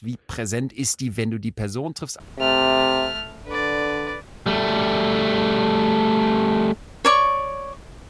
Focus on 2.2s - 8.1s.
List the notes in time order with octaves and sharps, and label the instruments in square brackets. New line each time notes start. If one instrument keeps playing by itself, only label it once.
[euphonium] C3 [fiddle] A3 F6
[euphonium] D3 [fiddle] B4 D5
[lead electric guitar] G3 A3
[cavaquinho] C#5 D5 C#6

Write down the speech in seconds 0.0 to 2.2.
Wie präsent ist ist die, wenn du die Person triffst?